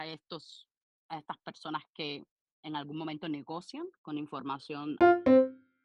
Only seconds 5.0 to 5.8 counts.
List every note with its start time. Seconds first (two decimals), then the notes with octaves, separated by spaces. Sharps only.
5.01 F4
5.26 C4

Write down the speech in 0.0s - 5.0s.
estos a estas personas que en algún momento negocian con información